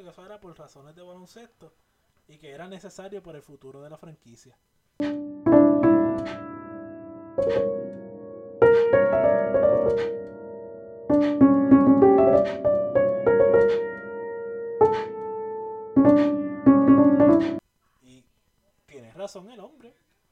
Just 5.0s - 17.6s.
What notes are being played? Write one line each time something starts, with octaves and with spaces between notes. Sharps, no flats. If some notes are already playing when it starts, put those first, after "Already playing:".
Already playing: D4
E4
D4
E4
C#5
A#4
C#5
A#4
C#5
E5
D5
C#5
D5
C#5
A#4
D4
C#4
C#4
C#4
G4
E5
C#5
D5
D5
C#5
A#4
C#5
A#4
A4
C#4
D4
C#4
C#4
D4
D4
E4